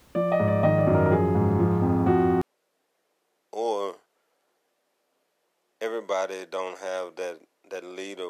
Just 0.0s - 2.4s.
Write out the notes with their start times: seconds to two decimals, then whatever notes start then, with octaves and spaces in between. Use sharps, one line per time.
0.15 F3 D5
0.32 D#5
0.40 G#2
0.48 D5
0.63 D#3 D#5
0.78 D5
0.87 F#2
0.94 A#4
1.06 A#4
1.10 F3 G#4
1.35 G#2
1.59 F3
1.82 F2
2.06 F3 F#4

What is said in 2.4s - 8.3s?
or everybody don't have that that leader.